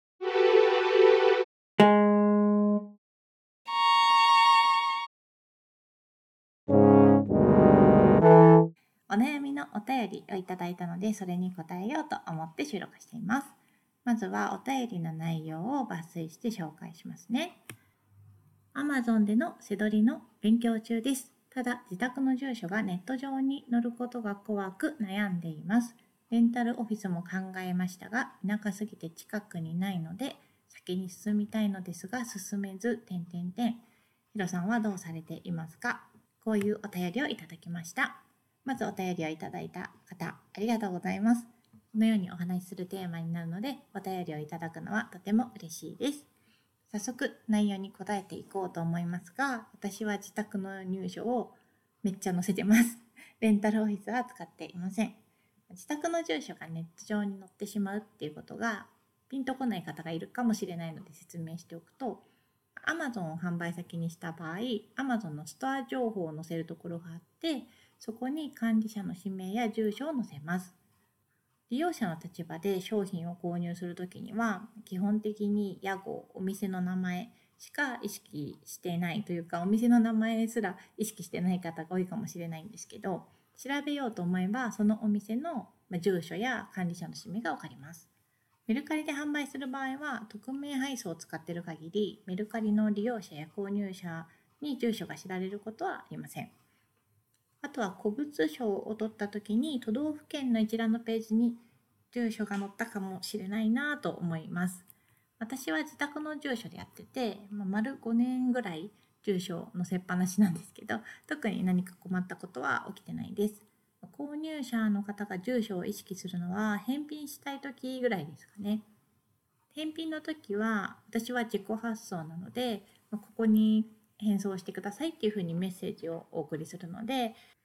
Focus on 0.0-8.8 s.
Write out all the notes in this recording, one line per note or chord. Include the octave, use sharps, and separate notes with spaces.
F#4 G4 A4 B4
G#3
A#5 C#6
G#2 C#3 C#4
D2 G2 B2 D#3 G3 G#3
E3 A4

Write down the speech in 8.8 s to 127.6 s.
お悩みのお便りをいただいたのでそれに答えようと思って収録しています。まずはお便りの内容を抜粋して紹介しますね。Amazon での背取りの勉強中です。ただ自宅の住所がネット上に載ることが怖く悩んでいます。レンタルオフィスも考えましたが、田舎すぎて近くにないので、先に進みたいのですが、進めず、点々点。ヒロさんはどうされていますか？こういうお便りをいただきました。まずお便りをいただいた方、ありがとうございます。このようにお話しするテーマになるので、お便りをいただくのはとても嬉しいです。早速内容に答えていこうと思いますが、私は自宅の入所をめっちゃ載せてます。レンタルオフィスは使っていません。自宅の住所がネット上に載ってしまうっていうことがピンとこない方がいるかもしれないので説明しておくと Amazon を販売先にした場合 Amazon のストア情報を載せるところがあって そこに管理者の氏名や住所を載せます。利用者の立場で商品を購入するときには基本的に屋号お店の名前しか意識してないというかお店の名前すら意識してない方が多いかもしれないんですけど調べようと思えばそのお店の住所や管理者の氏名がわかります。メルカリで販売する場合は匿名配送を使っている限りメルカリの利用者や購入者に住所が知られることはありません。あとは古物商を取った時に都道府県の一覧のページに住所が載ったかもしれないなと思います。私は自宅の住所でやってて、まあ、丸5年ぐらい 住所を載せっぱなしなんですけど、特に何か困ったことは起きてないです。購入者の方が住所を意識するのは返品したい時ぐらいですかね。返品の時は私は自己発送なので、ここに返送してくださいっていうふうにメッセージをお送りするので、